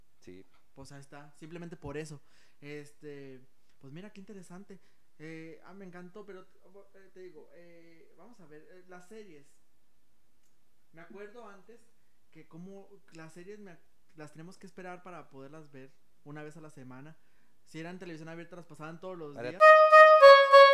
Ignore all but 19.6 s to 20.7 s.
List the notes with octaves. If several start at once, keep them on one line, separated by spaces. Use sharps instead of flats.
D#5
D#5
C#5
C#5